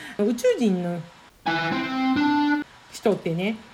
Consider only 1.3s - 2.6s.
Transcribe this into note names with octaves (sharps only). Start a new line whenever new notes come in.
E4 G#5
C4
D4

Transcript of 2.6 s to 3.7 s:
人ってね